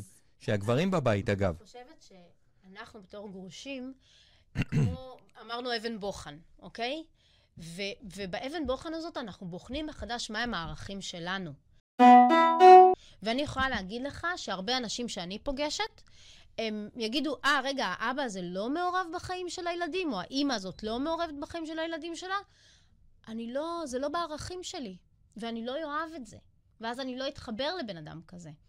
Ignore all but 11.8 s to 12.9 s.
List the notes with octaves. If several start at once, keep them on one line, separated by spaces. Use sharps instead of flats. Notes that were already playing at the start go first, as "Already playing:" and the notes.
B3
E4
F#4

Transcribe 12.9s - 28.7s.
ואני יכולה להגיד לך שהרבה אנשים שאני פוגשת, הם יגידו, אה, רגע, האבא הזה לא מעורב בחיים של הילדים, או האימא הזאת לא מעורבת בחיים של הילדים שלה, אני לא, זה לא בערכים שלי, ואני לא אוהב את זה. ואז אני לא אתחבר לבן אדם כזה.